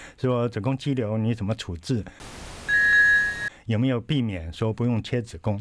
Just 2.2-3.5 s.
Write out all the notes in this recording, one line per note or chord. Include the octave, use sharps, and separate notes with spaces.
G#6
A#6
G#6